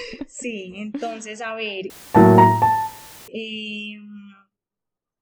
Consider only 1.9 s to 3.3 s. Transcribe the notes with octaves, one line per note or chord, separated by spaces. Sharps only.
A2 F#3 A#3 A5
A#5
A5